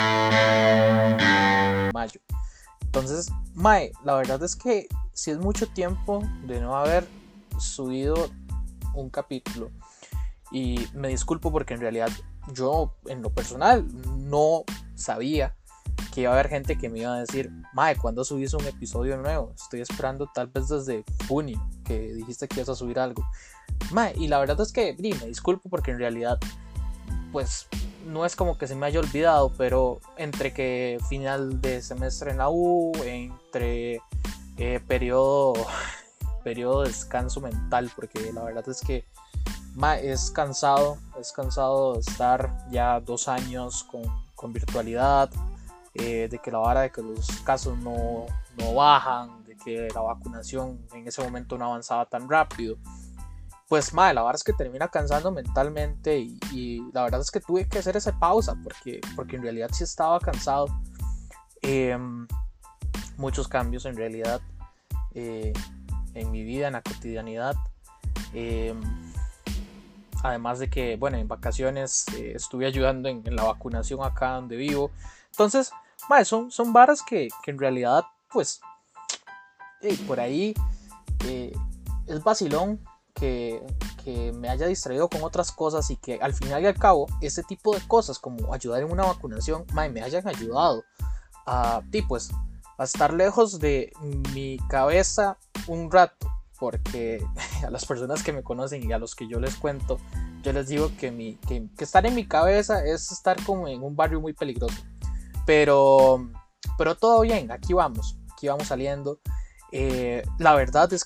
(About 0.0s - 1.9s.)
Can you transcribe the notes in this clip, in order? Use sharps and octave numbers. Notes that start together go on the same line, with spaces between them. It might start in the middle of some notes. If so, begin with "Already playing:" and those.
Already playing: A2
A2
G2